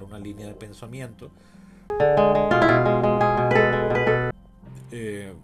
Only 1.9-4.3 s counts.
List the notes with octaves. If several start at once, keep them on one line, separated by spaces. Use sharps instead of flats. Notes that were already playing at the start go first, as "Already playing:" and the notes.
Already playing: G#4
D3
G#3
G#3
B2 F4
E4
B2 F4
G#3
G#3
B2 G#4
B2
G#3 A4 B4
G#3
B2 B4
B2 A4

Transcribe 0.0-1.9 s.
una línea de pensamiento